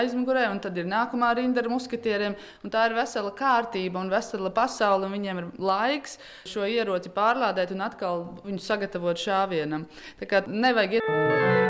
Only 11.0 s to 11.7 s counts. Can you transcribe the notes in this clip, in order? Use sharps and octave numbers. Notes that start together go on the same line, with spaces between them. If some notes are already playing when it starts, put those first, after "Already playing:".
Already playing: A4
D#3
C3 C#5
F#3 C5
B4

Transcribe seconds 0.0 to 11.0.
aizmugurē, un tad ir nākamā rinda ar muskatieriem. Un tā ir vesela kārtība un vesela pasaule, un viņiem ir laiks šo ieroci pārlādēt un atkal viņu sagatavot šāvienam. Tā kā nevajag